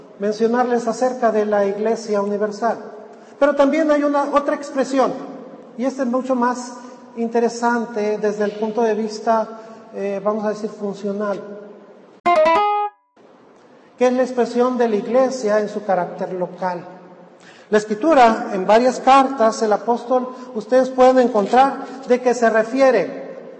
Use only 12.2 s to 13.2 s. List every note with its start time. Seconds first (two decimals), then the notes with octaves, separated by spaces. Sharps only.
12.26 F4
12.36 D#4
12.45 E4
12.55 G#4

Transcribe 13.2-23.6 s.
que es la expresión de la Iglesia en su carácter local. La escritura, en varias cartas, el apóstol, ustedes pueden encontrar de que se refiere